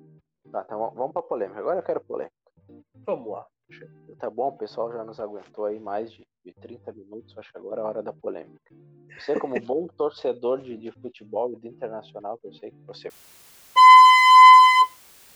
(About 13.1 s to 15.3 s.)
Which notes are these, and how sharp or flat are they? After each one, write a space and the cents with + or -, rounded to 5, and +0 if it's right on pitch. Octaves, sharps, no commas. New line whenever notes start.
C6 -45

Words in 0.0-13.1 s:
Tá, então vamos pra polêmica. Agora eu quero polêmica. Vamos lá. Tá bom, o pessoal já nos aguentou aí mais de, de 30 minutos, acho que agora é a hora da polêmica. Você, como bom torcedor de, de futebol e de internacional, que eu sei que você